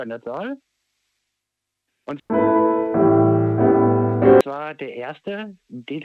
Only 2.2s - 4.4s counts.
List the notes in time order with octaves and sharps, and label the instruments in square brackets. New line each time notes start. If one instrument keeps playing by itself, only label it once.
[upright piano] A3 E4 B4
A2 E3 G3
A2 G3 B3
G3 B3 F#4 C5